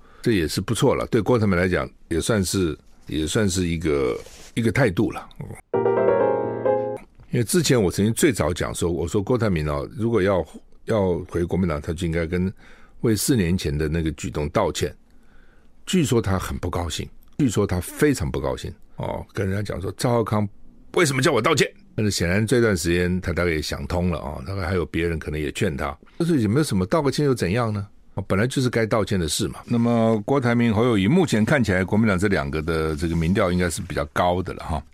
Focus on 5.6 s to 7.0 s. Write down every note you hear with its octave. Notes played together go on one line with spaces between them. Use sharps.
A#2 G4 A#4
G4 A#4
G3 C5 E5
A#4 C#5
C#4 G#4 C5
A#2
C4 G#4 C5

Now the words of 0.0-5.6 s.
这也是不错了，对郭台铭来讲也算是也算是一个一个态度了。